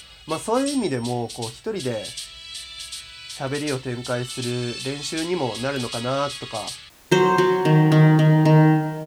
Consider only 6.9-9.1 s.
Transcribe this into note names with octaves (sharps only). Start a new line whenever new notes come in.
F#3 C5
F#3
D#3
D#3
D#3
D#3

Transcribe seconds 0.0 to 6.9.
まあそういう意味でも、こう一人で喋りを展開する練習にもなるのかなとか